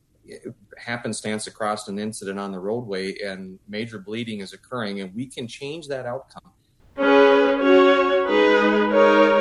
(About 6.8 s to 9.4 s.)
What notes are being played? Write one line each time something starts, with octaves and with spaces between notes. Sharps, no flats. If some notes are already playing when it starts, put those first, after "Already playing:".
C#4 G#4 B4
C#4 F#4 C#5
G#3 D#4 G#4 B4
G#3 D#4 A#4 C#5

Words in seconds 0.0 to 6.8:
uh, happenstance across an incident on the roadway and major bleeding is occurring, and we can change that outcome